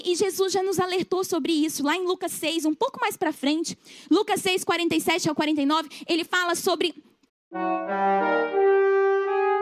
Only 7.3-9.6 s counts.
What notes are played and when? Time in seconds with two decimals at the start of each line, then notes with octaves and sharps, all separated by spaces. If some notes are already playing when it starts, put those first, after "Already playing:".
7.53 F#3 E4 F#4
7.88 G3
8.20 A#2 D#4 A#4
8.53 G4
9.25 G4 G#4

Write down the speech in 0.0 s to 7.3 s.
E Jesus já nos alertou sobre isso lá em Lucas 6, um pouco mais para frente. Lucas 6, 47 ao 49, ele fala sobre